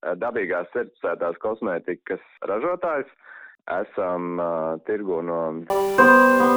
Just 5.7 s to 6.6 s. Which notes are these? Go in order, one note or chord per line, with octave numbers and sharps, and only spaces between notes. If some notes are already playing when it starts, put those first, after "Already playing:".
Already playing: G3 D5
B3 C5
B3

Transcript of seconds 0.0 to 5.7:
dabīgās certificētās kosmētikas ražotājs. Esam uh, tirgu no